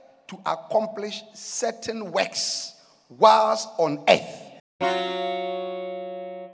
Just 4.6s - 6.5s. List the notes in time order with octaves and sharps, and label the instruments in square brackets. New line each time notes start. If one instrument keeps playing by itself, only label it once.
[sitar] F#3 F4 F#4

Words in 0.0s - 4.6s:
to accomplish certain works whilst on earth.